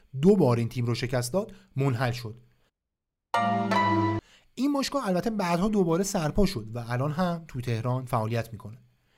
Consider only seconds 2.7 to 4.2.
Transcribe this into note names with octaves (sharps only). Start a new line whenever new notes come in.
A2 G3 D5 F5 A#5
G#2 A3 E4 B5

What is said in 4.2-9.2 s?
این باشگاه البته بعدها دوباره سرپا شد و الان هم تو تهران فعالیت می‌کنه.